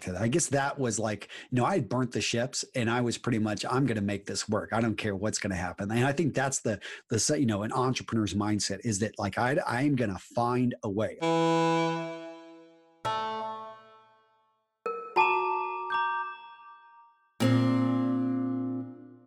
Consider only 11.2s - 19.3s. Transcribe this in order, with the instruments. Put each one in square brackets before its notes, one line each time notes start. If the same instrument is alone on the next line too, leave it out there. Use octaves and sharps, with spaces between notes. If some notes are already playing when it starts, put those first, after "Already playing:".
[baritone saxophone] E3
[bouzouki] A3
[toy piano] A#4
[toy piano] F#4 A5 [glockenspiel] A#5 D6 E7
[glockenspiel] A#5 D6 G6
[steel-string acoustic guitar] A#2 C4 D4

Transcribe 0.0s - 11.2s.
to that. I guess that was like you know i had burnt the ships and i was pretty much i'm going to make this work. I don't care what's going to happen. And i think that's the the you know an entrepreneur's mindset is that like i i'm going to find a way.